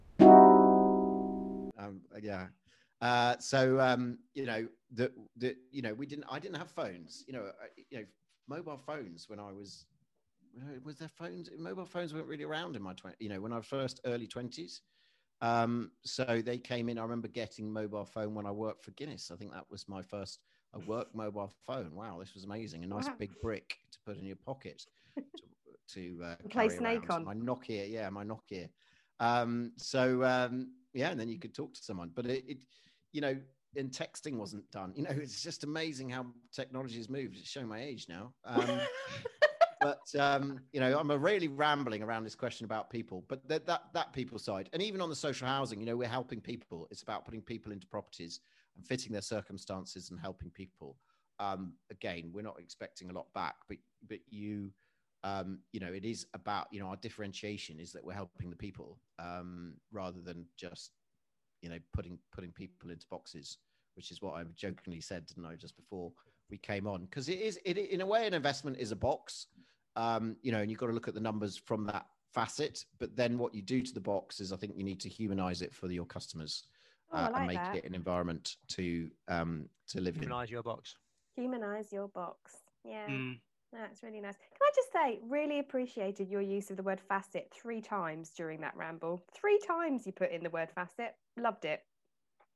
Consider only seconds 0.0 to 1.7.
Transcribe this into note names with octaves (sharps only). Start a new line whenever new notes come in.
G3 C4 D#4 E4 F#4